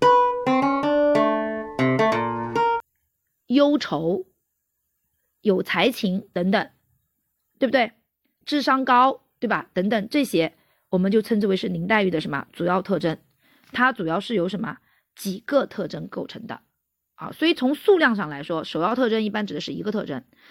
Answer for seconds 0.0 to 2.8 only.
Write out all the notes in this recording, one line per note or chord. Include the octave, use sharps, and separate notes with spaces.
B4
C4
C#4
D4
A3
C3
A3
A#2
A#4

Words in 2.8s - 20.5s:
忧愁、有才情等等，对不对？智商高，对吧？等等这些，我们就称之为是林黛玉的什么主要特征？它主要是由什么几个特征构成的啊？所以从数量上来说，首要特征一般指的是一个特征，